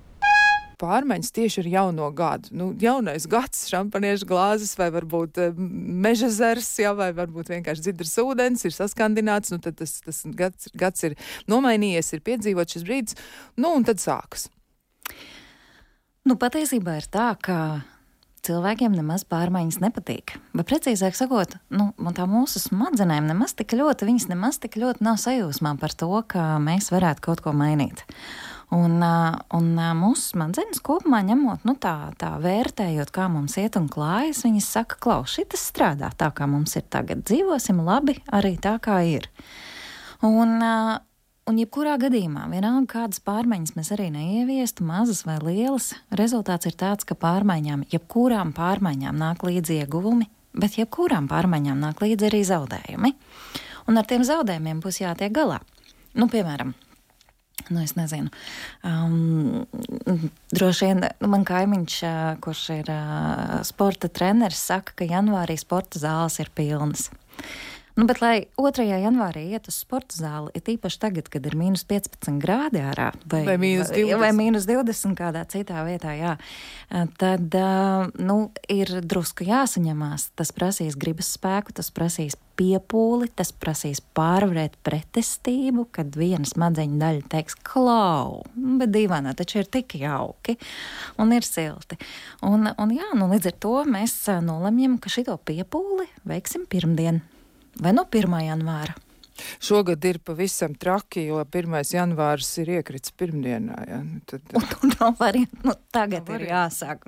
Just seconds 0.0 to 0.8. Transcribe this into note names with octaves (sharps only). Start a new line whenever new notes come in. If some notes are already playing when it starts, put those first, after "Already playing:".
G#5